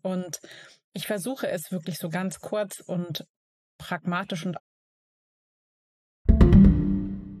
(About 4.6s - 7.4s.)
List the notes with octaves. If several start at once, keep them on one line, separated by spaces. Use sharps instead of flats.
A3
F4
G3
D4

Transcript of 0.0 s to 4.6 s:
Und ich versuche es wirklich so ganz kurz und pragmatisch und